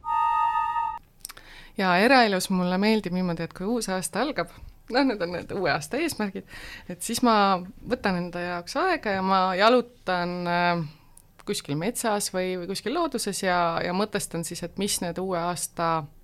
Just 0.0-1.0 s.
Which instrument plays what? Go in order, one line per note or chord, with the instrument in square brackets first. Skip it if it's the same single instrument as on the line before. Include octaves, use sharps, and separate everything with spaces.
[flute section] A5 A#5 D#6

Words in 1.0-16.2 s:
ja eraelus mulle meeldib niimoodi, et kui uus aasta algab, noh, need on need uue aasta eesmärgid, et siis ma võtan enda jaoks aega ja ma jalutan äh, kuskil metsas või, või kuskil looduses ja, ja mõtestan siis, et mis need uue aasta